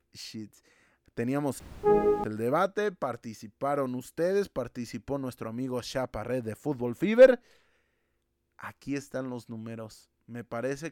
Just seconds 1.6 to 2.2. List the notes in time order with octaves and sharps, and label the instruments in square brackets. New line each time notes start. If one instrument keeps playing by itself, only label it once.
[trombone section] F2 D#3 G#3 G#4